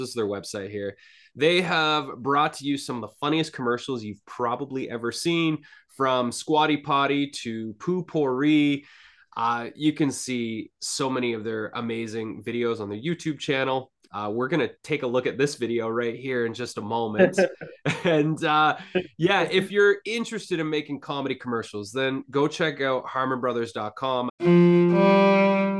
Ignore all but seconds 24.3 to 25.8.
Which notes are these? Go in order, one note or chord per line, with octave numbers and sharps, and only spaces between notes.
F3
G3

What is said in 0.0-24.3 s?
This is their website here. They have brought to you some of the funniest commercials you've probably ever seen, from Squatty Potty to Poo Pourri. Uh, you can see so many of their amazing videos on their YouTube channel. Uh, we're going to take a look at this video right here in just a moment. and uh, yeah, if you're interested in making comedy commercials, then go check out harmonbrothers.com.